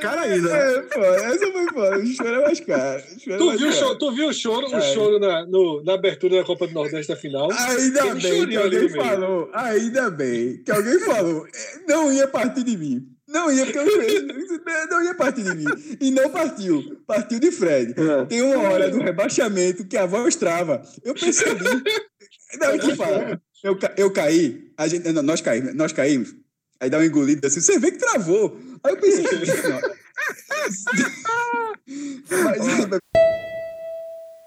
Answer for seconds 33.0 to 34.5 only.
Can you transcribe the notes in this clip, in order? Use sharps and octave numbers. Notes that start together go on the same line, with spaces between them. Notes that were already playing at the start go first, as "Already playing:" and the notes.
E5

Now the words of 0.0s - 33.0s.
caro ainda. É, pô, essa foi foda. O choro é mais caro. É tu, mais viu caro. Choro, tu viu o choro, o choro na, no, na abertura da Copa do Nordeste da final? Ainda bem que alguém falou, ainda bem que alguém falou, é, não ia partir de mim. Não ia, porque eu não ia partir de mim. E não partiu. Partiu de Fred. É. Tem uma hora do rebaixamento que a voz trava. Eu percebi. Não, que fala. Eu, eu caí, a gente, nós caímos, nós caímos. Aí dá uma engolida assim, você vê que travou. Aí eu pensei, Mas,